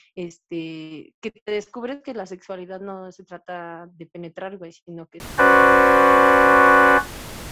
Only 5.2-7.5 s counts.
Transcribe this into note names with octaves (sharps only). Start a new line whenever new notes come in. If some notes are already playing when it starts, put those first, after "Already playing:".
C#4 F#4 B4 C5 D5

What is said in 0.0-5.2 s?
este, que te descubres que la sexualidad no se trata de penetrar, güey, sino que